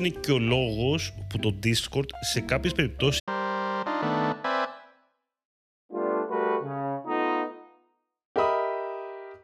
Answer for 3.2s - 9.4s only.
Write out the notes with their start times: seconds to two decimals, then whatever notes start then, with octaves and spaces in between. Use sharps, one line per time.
3.28 G3 A#4 C5
3.86 D4 D#4 F4
4.02 D#3 A3 B3 D4
4.44 C4 B4 D5 E5 G#5
5.92 G3 A3 B3 D4 F4
6.29 G3 A3 F#4 A#4 B4
6.62 C#3
7.07 A3 B3 D#4 F4
8.36 G4 A#4 D#5 E5 B5 D#6